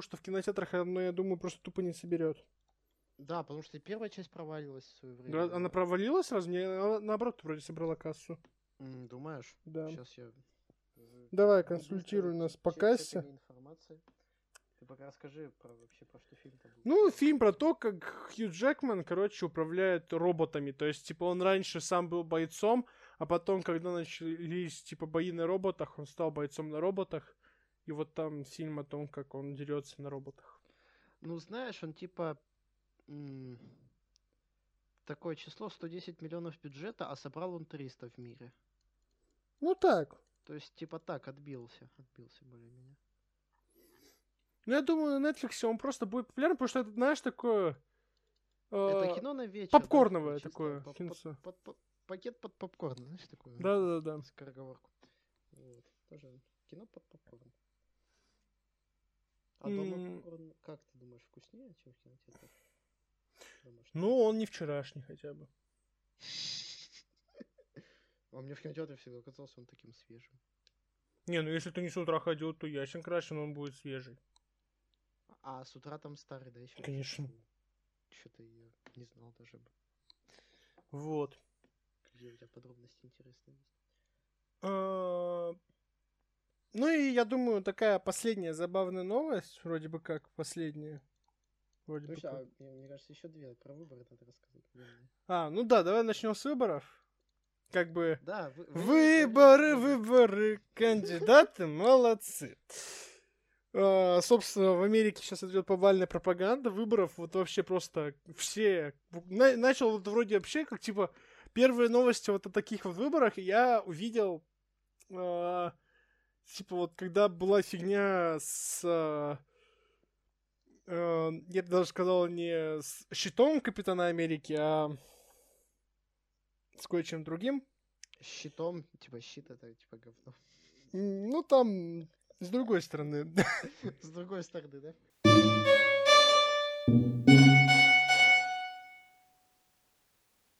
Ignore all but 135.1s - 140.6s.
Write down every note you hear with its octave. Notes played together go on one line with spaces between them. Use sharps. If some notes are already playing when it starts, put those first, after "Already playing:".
A2 D5
C#5
D5
B2
C#3 F#5
F#5
F#5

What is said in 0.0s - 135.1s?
что в кинотеатрах она, я думаю, просто тупо не соберет. Да, потому что и первая часть провалилась в свое время. Она провалилась разве? Не, она, наоборот, вроде собрала кассу. Думаешь? Да. Сейчас я... Давай, быстро консультируй нас по кассе. Ты пока расскажи про вообще про что фильм-то был. Ну, фильм про то, как Хью Джекман, короче, управляет роботами. То есть, типа, он раньше сам был бойцом, а потом, когда начались, типа, бои на роботах, он стал бойцом на роботах. И вот там фильм о том, как он дерется на роботах. Ну, знаешь, он типа... м, Такое число 110 миллионов бюджета, а собрал он 300 в мире. Ну так. То есть, типа так, отбился. Отбился более-менее. Ну, я думаю, на Netflix он просто будет популярен, потому что это, знаешь, такое... Это э, кино на вечер. попкорновое такое по- кинцо. под- под- Пакет под попкорн, знаешь, такое? Да-да-да. Скороговорку. Вот. Тоже кино под попкорн. А дома попкорн, как ты думаешь, вкуснее, чем в? Домашний. Ну, он не вчерашний хотя бы. А мне в кинотеатре всегда казался он таким свежим. Не, ну если ты не с утра ходил, то ясен красен, он будет свежий. А с утра там старый, да, еще? Конечно. Что-то я не знал даже. бы. Вот. Где у тебя подробности интересные есть. А, Ну и я думаю, такая последняя забавная новость, вроде бы как последняя. Вроде бы Слушай, как. а мне, кажется, еще две про выборы надо рассказать. А, ну да, давай начнем с выборов. Как бы... Да, вы, вы- Выборы, вы- выборы, кандидаты молодцы. А, собственно, в Америке сейчас идет повальная пропаганда выборов. Вот вообще просто все... На- начал вот вроде вообще как типа первые новости вот о таких вот выборах я увидел а, типа вот когда была фигня с... а, я бы даже сказал не с щитом Капитана Америки, а с кое-чем другим. Щитом, типа щит это типа говно. Ну, там, с другой стороны. С другой стороны, да?